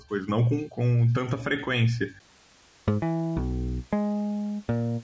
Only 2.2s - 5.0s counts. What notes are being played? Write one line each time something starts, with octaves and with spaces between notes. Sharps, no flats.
G#2
E3
B1
G#3
A#2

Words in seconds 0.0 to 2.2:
coisas, não com, com tanta frequência.